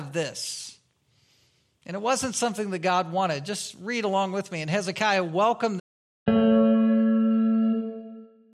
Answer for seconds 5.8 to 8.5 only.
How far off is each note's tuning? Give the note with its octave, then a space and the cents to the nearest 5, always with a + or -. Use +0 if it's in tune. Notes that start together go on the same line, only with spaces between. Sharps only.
A3 +25 C#5 +10